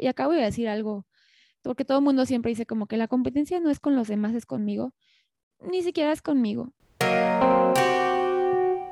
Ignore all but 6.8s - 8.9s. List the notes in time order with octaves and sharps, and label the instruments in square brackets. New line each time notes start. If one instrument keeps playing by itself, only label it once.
[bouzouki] F#3 A#3 D#5
[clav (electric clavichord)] C4
[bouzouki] F#4 G4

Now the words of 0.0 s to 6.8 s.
Y acabo de decir algo, porque todo el mundo siempre dice como que la competencia no es con los demás, es conmigo. Ni siquiera es conmigo.